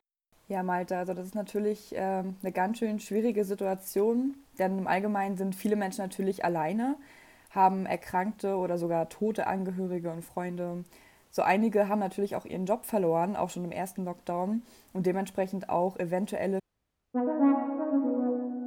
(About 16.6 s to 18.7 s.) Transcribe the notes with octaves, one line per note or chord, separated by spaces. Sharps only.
B3
D#4
C#4
D#4
C#4
B3
B3